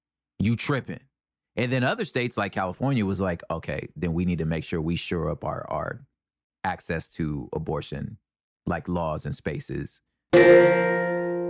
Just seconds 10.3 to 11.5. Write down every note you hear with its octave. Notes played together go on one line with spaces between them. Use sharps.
F3 A#4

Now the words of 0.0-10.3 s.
You tripping. And then other states like California was like, okay, then we need to make sure we shore up our, our access to abortion, like laws and spaces.